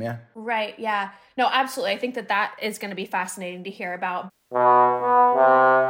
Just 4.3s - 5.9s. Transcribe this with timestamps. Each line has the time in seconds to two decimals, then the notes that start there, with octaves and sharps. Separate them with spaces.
4.54 B2
5.01 B3
5.35 C3